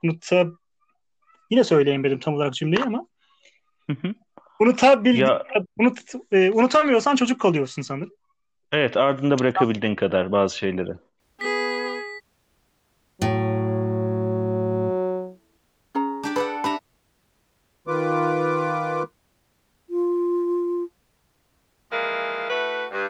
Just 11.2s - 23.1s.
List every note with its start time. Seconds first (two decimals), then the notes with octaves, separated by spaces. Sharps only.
11.41 B3 G#4 B6
13.22 A2 F#3
15.95 C#4 G#4 A#5
16.23 D4 G4 D5
16.36 G#4 A4 B4 D5 F#5 B5
16.64 D4 G4 B4 E5 A#5 B5
17.87 D#3 F4 B4 D6
19.90 F4
21.90 E3 F3 G#3 A#3
22.49 A3 E4 F#4 B4
22.91 G2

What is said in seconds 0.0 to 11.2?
Unuta yine söyleyemedim tam olarak cümleyi ama Hı hı. unutabildiğin Ya unut, e, unutamıyorsan çocuk kalıyorsun sanırım. evet ardında bırakabildiğin kadar bazı şeyleri